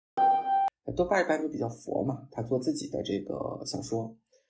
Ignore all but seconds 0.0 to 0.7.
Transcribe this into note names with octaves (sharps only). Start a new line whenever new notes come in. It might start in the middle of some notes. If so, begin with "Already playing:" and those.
G5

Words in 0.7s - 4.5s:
豆瓣一般就比较佛嘛，他做自己的这个小说。